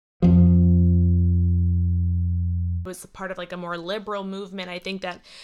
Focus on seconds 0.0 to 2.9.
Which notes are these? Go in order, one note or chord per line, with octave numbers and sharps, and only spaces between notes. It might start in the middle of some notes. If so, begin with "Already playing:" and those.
F2 F3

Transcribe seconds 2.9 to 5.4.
was part of like a more liberal movement I think that